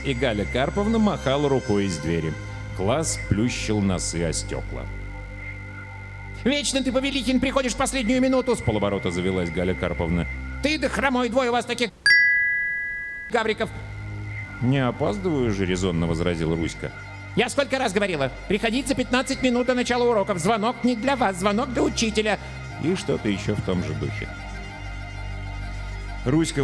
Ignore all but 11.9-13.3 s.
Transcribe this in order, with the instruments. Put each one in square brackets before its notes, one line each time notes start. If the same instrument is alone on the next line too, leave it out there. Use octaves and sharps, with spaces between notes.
[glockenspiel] G#6 B6